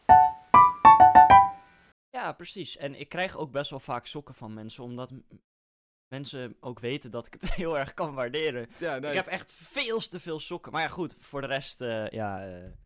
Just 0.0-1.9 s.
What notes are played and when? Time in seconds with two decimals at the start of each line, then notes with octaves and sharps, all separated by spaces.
0.09 F#5 A5
0.54 B5 D6
0.85 A5 C#6
1.00 F#5 A5
1.15 F#5 A5
1.30 G5 B5